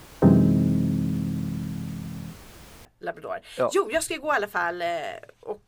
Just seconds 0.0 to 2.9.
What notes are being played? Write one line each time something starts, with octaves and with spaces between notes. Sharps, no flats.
F#2 C3 E3 G#3 C4 D#4